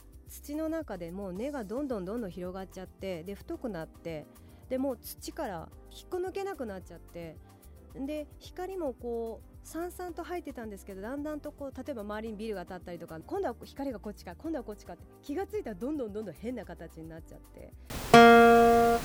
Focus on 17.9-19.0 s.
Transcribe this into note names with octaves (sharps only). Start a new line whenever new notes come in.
A#3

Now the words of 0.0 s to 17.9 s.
土の中でもう根がどんどんどんどん広がっちゃってで太くなってでもう土から引っこ抜けなくなっちゃってで光もこうさんさんと入ってたんですけどだんだんとこう例えば周りにビルが建ったりとか今度は光がこっちか今度はこっちかって気が付いたらどんどんどんどん変な形になっちゃって